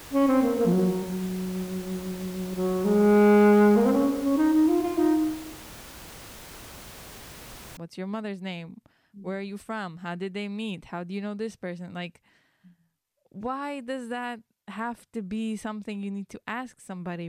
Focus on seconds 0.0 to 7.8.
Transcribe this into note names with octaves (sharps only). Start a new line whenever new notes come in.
C#4
C4
A#3
A#3
F3
F#3
F#3
F#3
G#3
A#3
C4
C#4
C#4
D#4
D#4
F4
F4
D#4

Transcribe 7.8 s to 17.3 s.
What's your mother's name? Where are you from? How did they meet? How do you know this person?" Like, why does that have to be something you need to ask somebody?